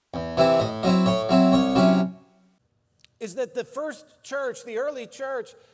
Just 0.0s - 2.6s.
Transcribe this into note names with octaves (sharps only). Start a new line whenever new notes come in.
E2
C3 E3 C4 E4
A2 D#5
F#3 C4 E4 D#5
A2 C#5
F#3 C4 E4
C2 C#5
C3 F#3 C#4 E4